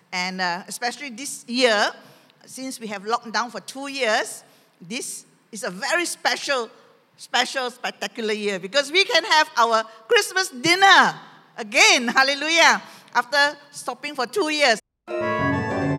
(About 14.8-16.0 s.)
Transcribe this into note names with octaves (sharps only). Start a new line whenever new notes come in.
F4 A#4 D#5 E6
A3 C#5 B5
F#2 C#3 G#6
A3 B3 A5
F#2 G4 C#5 D5
D3 C5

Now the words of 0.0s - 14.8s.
And uh, especially this year, since we have locked down for two years, this is a very special special, spectacular year because we can have our Christmas dinner again. Hallelujah. After stopping for two years.